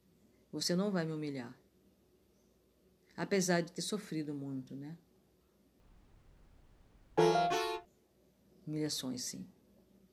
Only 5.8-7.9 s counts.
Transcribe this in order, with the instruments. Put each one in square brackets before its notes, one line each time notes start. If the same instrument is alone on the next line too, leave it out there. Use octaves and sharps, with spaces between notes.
[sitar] E3 F#3 A#4 [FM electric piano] F4 A4 G#5
[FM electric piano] F5
[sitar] F4 F#4 A4